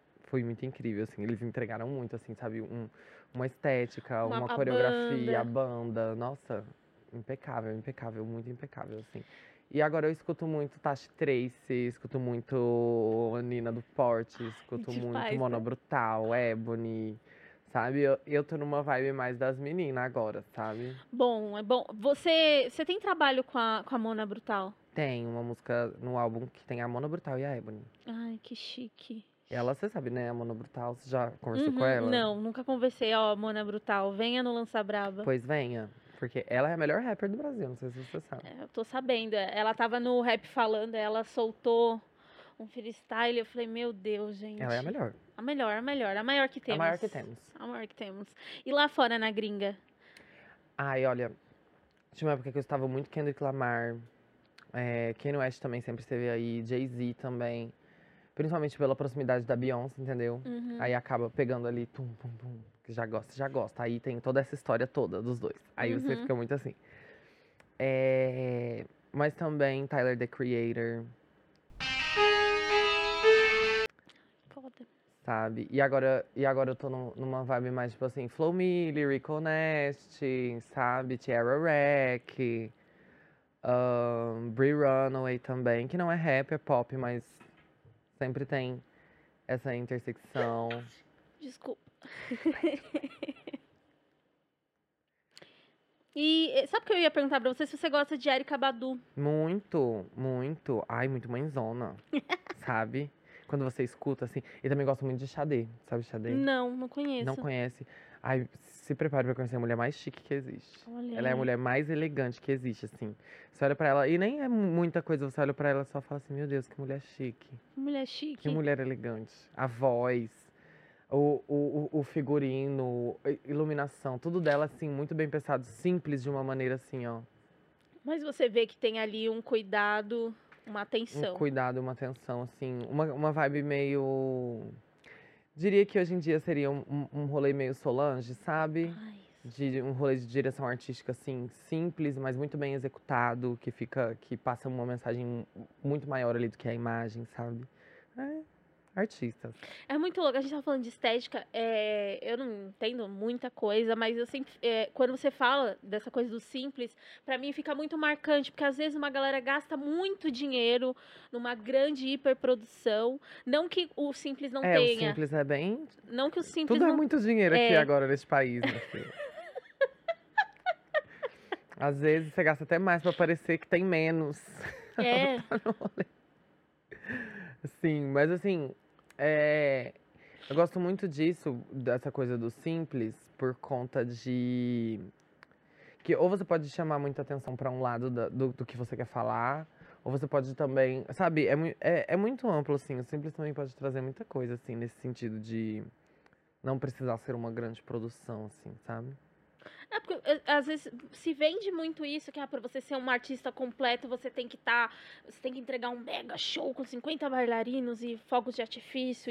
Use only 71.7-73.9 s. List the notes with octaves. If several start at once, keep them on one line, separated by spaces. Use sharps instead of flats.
C4
D#4
D#4 G#4
E4 G#4
D#4 A4
C4
A3
A3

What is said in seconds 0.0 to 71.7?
foi muito incrível, assim. Eles entregaram muito, assim, sabe? Um, uma estética, Uma- uma, a coreografia, a banda. Nossa, impecável, impecável, muito impecável, assim. E agora eu escuto muito Tashi Trace, escuto muito Nina do Porte, escuto muito né? Mona Brutal, Ebony, Sabe? Eu, eu tô numa vibe mais das meninas agora, sabe? Bom, é bom. Você, você tem trabalho com a, com a Mona Brutal? Tem uma música no álbum que tem a Mona Brutal e a Ebony. Ai, que chique. Ela, você sabe, né? A Mona Brutal, você já conversou Uhum, com ela? Não, nunca conversei. Ó, Mona Brutal, venha no Lança Braba. Pois venha. Porque ela é a melhor rapper do Brasil, não sei se você sabe. É, eu tô sabendo. Ela tava no rap falando, ela soltou um freestyle. Eu falei, meu Deus, gente. Ela é a melhor. A melhor, a melhor. A maior que A temos. maior que temos. A maior que temos. E lá fora, na gringa? Ai, olha, tinha uma época que eu estava muito Kendrick Lamar. É, Kanye West também sempre esteve aí. Jay-Z também. Principalmente pela proximidade da Beyoncé, entendeu? Uhum. Aí acaba pegando ali, tum, pum, pum, que já gosta, já gosta. Aí tem toda essa história toda dos dois. Aí você Uhum. fica muito assim. É, mas também Tyler, The Creator,